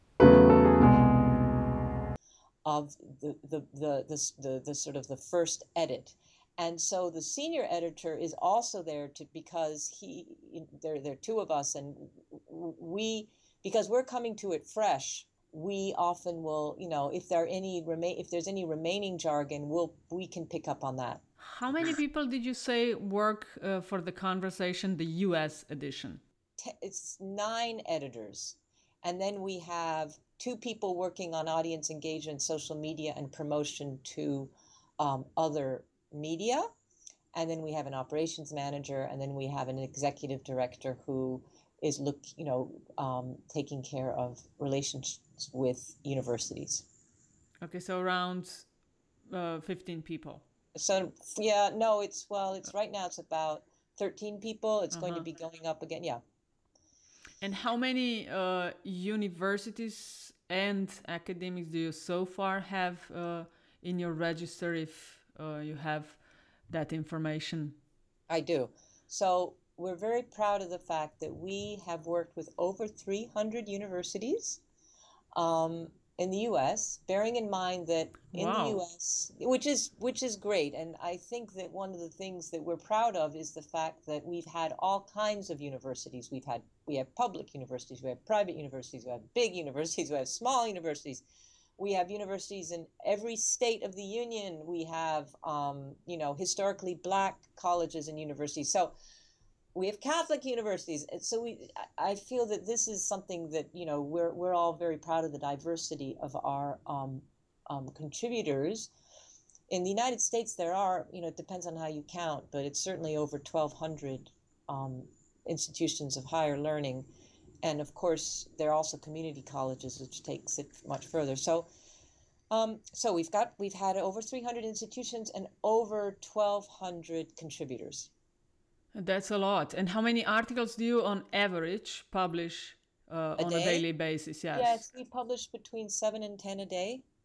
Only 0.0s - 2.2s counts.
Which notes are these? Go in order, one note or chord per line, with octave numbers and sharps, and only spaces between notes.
E2 C#3 F#3 A3 B4
A4
G#4
C2 B2 G#3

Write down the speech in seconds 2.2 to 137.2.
of the the the the, the, the sort of the first edit and so the senior editor is also there to because he there there are two of us and we because we're coming to it fresh we often will you know if there are any remain if there's any remaining jargon we'll we can pick up on that How many people did you say work uh, for the conversation, the US edition? it's nine editors and then we have two people working on audience engagement social media and promotion to um, other media and then we have an operations manager and then we have an executive director who is look you know um, taking care of relationships with universities Okay, so around uh, 15 people. So yeah no it's well it's right now it's about 13 people it's going to be going up again yeah And how many uh, universities and academics do you so far have uh, in your register if uh, you have that information? I do. So we're very proud of the fact that we have worked with over 300 universities. Um, in the U.S., bearing in mind that in Wow. the U.S., which is which is great, and I think that one of the things that we're proud of is the fact that we've had all kinds of universities. We've had we have public universities, we have private universities, we have big universities, we have small universities. We have universities in every state of the union. We have, um, you know, historically black colleges and universities. So we have Catholic universities. So we, I- feel that this is something that you know we're we're all very proud of the diversity of our um, um, contributors. In the United States, there are you know it depends on how you count, but it's certainly over twelve hundred um, institutions of higher learning, and of course there are also community colleges, which takes it much further. So. Um, so we've got we've had over 300 institutions and over 1,200 contributors. That's a lot. And how many articles do you, on average, publish uh, on a daily basis? Yes. Yes, we publish between seven and ten a day.